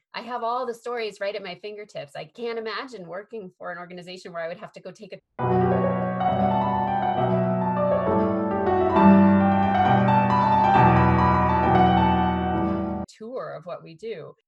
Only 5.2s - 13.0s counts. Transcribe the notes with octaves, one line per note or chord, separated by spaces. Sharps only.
B2 F#3 B4
F#4
G4
C#5
C#5
F#5
B2 G3 E5
F#5
A5
B5
A5
G5
F#5
B2 F#3 E5
A5
D5
C#5
A2 G3 A4
G4
F#4
E5
B5
G2 E3 G3 A5
G5
G5
G5
F#5
B2 G3 G5
A5
B5
A5
A5
G5
E2 B2 F#3 A5
B5
B5
B5
A5
E2 B2 F#3 G5
F#5
G5
A5
A2 E3 G3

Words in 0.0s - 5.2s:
I have all the stories right at my fingertips. I can't imagine working for an organization where I would have to go take a